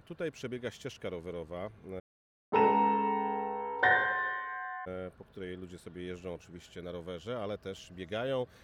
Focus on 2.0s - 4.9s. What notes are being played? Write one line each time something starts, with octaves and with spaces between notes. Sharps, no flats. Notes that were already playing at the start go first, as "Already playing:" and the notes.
C#2 A4 A#5 E7
F#5 C6 G6 A6 A#6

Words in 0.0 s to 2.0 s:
Tutaj przebiega ścieżka rowerowa, e,